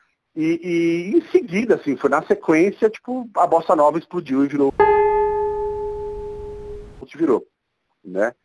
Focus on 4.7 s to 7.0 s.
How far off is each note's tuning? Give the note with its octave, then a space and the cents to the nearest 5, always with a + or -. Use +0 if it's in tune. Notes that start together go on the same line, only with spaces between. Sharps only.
G#4 +0 A5 -25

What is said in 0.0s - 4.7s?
E, e, em seguida, assim, foi na sequência, tipo, a bossa nova explodiu e virou